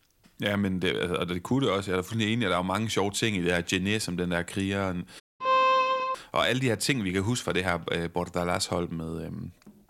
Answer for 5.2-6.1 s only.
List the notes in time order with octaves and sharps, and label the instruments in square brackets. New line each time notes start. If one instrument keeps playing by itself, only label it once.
[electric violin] C5